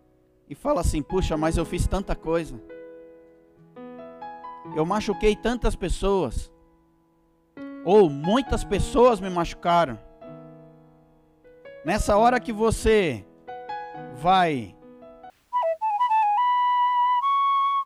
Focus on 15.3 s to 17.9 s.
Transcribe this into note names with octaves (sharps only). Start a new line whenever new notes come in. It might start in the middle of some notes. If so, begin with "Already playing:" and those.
B5
E5
A5
G#5
B5
A5
G#5
B5
C#6